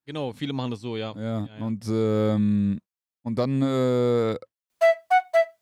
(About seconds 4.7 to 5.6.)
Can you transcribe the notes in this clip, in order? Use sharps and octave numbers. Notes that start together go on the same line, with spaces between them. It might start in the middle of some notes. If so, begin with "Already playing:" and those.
E5
F#5
E5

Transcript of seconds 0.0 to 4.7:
Genau, viele machen das so, ja. Ja. Ja, ja. Und, ähm, und dann äh,